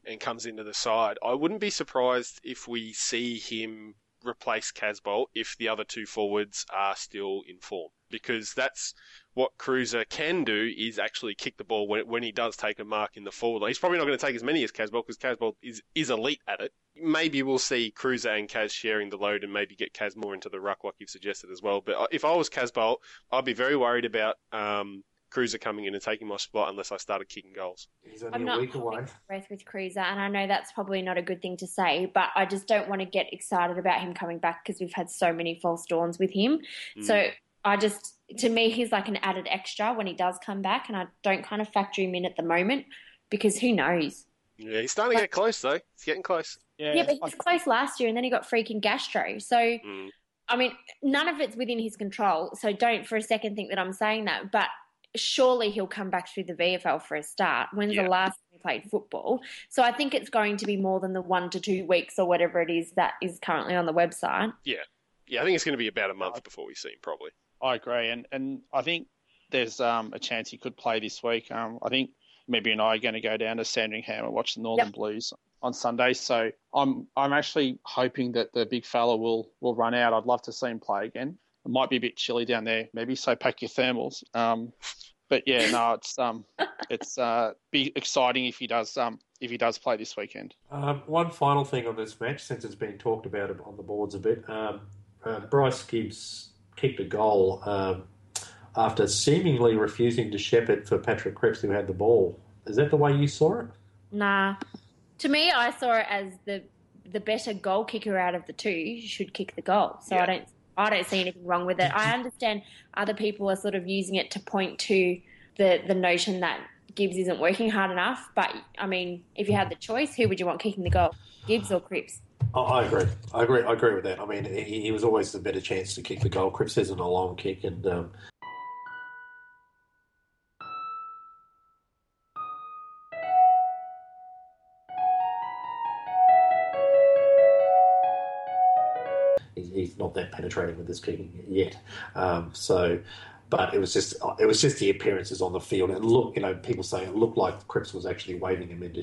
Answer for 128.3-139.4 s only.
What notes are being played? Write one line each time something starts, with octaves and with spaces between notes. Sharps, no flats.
B5
F#6
E6
D#6
E5
F#5
F#5
G#5
A#5
B5
A#5
G#5
F#5
E5
E5
C#5
E5
C#5
E5
F#5
G#5
F#5
D#5
B4
C#5